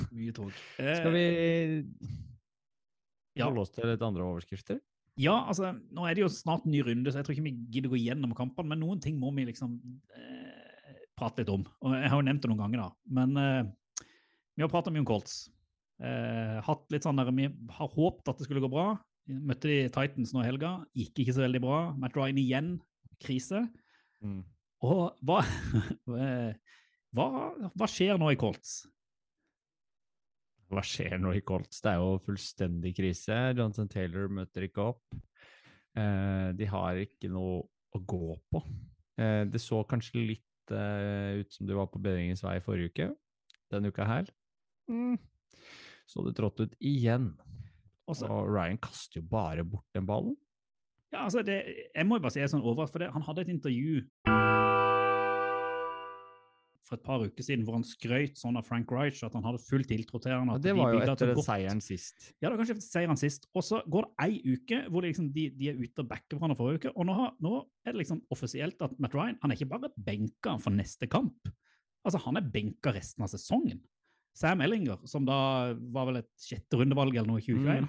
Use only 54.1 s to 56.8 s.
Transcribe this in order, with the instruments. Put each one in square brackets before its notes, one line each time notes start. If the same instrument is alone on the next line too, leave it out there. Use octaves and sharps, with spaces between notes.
[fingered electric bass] A2 [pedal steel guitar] E4 F6 [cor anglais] G4 [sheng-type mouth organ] B4